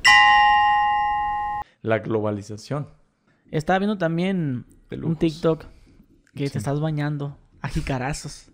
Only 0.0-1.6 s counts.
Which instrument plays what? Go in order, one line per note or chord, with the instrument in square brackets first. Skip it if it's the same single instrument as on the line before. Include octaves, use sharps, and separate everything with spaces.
[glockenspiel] G#5 C6 A#6 B6 F7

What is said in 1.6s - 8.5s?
la globalización. Estaba viendo también un. TikTok que Sí. te estás bañando a jicarazos.